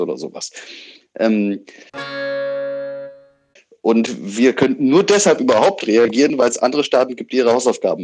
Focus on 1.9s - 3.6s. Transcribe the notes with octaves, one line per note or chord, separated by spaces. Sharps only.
C#3 A#3 C#5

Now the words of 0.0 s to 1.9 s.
oder sowas. Ähm,